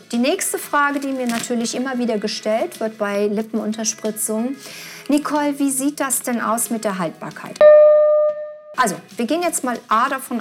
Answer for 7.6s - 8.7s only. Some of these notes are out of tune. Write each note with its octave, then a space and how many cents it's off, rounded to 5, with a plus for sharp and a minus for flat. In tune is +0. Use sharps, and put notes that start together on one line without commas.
D5 +45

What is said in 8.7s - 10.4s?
Also, wir gehen jetzt mal A davon